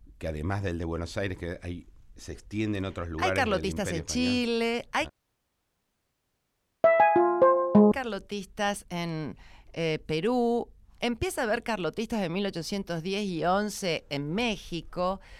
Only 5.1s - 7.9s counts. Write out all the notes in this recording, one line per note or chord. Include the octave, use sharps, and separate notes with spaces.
E5
G#5
F4
C5
G#3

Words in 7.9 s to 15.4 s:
carlotistas en eh, Perú, Empieza a haber carlotistas de 1810 y 11 en México,